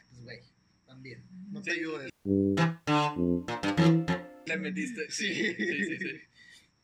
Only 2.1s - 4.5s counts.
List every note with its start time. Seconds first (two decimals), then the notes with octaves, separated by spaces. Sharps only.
2.26 G2
2.57 C3 E3
2.87 D3
3.17 F2
3.48 A#2
3.63 G2
3.77 F2 E3
4.08 F2